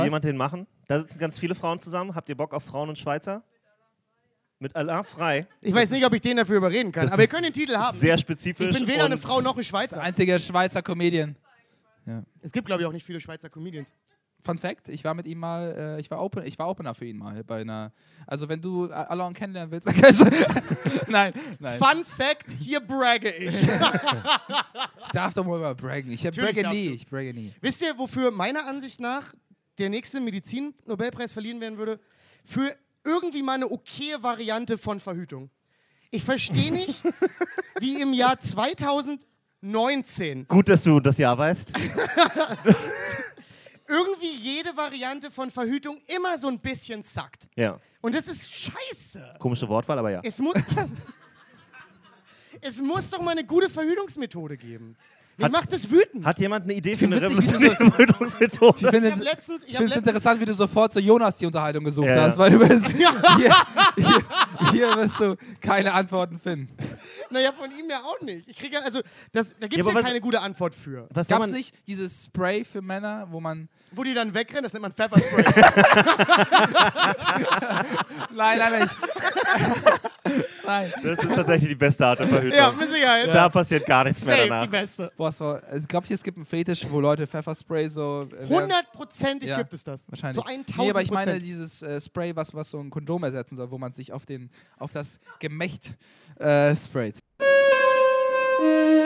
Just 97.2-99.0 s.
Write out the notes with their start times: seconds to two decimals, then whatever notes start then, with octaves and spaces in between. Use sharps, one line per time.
97.42 C#5
97.72 C5
98.31 C5
98.61 D#4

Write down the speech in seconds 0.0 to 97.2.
jemand den machen? Da sitzen ganz viele Frauen zusammen. Habt ihr Bock auf Frauen und Schweizer? Mit Allah frei. Ich weiß nicht, ob ich den dafür überreden kann, Das aber wir ist können den Titel haben. Sehr ich spezifisch. bin weder eine Frau noch ein Schweizer. Einziger Schweizer Comedian. Es gibt, glaube ich, auch nicht viele Schweizer Comedians. Fun Fact, ich war mit ihm mal, äh, ich war Open, ich war Opener für ihn mal bei einer. Also wenn du äh, Alon kennenlernen willst, dann kannst du. nein, nein. Fun Fact, hier bragge ich. Ich darf doch mal mal braggen. Ich Natürlich bragge nie. du. Ich bragge nie. Wisst ihr, wofür meiner Ansicht nach der nächste Medizin-Nobelpreis verliehen werden würde? Für irgendwie mal eine okaye Variante von Verhütung. Ich verstehe nicht, wie im Jahr 2019 Gut, dass du das Jahr weißt. Irgendwie jede Variante von Verhütung immer so ein bisschen zackt. Ja. Und das ist scheiße. Komische Wortwahl, aber ja. Es muss, es muss doch mal eine gute Verhütungsmethode geben. Mich Hat- macht das wütend. Hat jemand eine Idee für eine Verhütungsmethode? Ich finde es letztens, ich letztens interessant, wie du sofort zu Jonas die Unterhaltung gesucht Ja, hast, ja. weil du bist, hier, hier, hier wirst du keine Antworten finden. Naja, von ihm ja auch nicht. Ich kriege ja, also, das, da gibt Ja, es ja, aber was- keine gute Antwort für. Was Gab es man, nicht dieses Spray für Männer, wo man. Wo die dann wegrennen, das nennt man Pfefferspray. Nein, nein, nein. das ist tatsächlich die beste Art der Verhütung. ja, mit Sicherheit. Da passiert gar nichts mehr Safe, die danach. beste. Boah, es war, ich glaube, es gibt einen Fetisch, wo Leute Pfefferspray so. äh, Hundertprozentig Ja, gibt es das. Wahrscheinlich. So 1000 Nee, aber ich meine dieses äh, Spray, was, was so ein Kondom ersetzen soll, wo man sich auf, den, auf das Gemächt äh, sprayt.